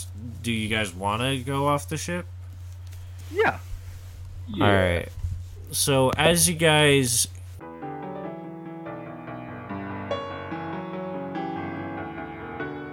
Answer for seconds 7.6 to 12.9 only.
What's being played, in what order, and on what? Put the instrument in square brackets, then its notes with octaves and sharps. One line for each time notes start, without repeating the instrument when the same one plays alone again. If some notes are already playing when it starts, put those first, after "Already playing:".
[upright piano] E2 B4
D3 G4
F#3 G4
D5
E3 E5
E3
E3
B1 D5
B1
B1
G1
G2
G1
F#1 C#5
F#1
E3
F#3
F#3
C#3
E3 G4
G1
E3
D2
D2
E1
D3 F#4